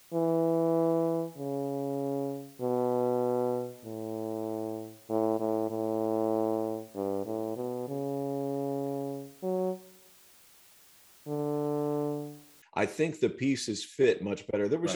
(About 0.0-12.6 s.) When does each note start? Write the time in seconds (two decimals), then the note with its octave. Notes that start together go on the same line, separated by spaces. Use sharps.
0.14 E3
1.38 C#3
2.61 B2
3.85 A2
5.10 A2
5.40 A2
5.71 A2
6.95 G2
7.26 A2
7.56 B2
7.88 C#3
9.43 F#3
11.28 D3